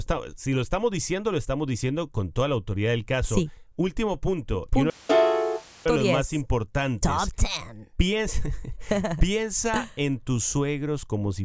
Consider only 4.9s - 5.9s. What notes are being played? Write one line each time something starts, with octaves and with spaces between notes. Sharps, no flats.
F4 F#4 G#4 A4 E5